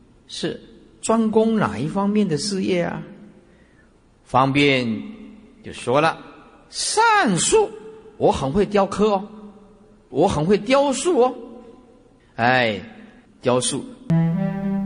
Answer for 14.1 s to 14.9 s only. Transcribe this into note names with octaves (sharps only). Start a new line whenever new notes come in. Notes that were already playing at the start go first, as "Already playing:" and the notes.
Already playing: E3
G3